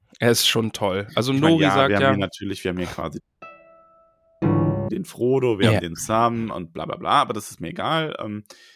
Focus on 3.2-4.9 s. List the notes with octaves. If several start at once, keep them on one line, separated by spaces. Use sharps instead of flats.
E5
C#2 G#2 D3 E3 G3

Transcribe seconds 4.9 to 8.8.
den Frodo, wir Ja. haben den Sam und bla bla bla, aber das ist mir egal. Ähm,